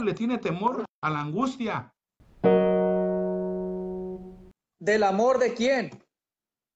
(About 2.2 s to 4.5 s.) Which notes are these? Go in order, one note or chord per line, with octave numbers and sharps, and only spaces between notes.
F#3 A#4 D#5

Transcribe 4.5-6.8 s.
¿Del amor de quién?